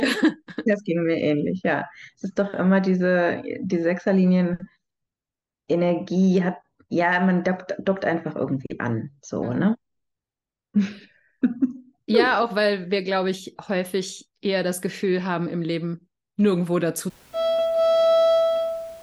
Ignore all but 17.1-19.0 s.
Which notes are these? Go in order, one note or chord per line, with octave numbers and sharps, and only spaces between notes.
E5
E5